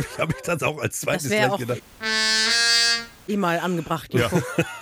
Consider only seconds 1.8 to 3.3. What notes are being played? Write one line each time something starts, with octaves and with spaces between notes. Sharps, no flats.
A3
A#3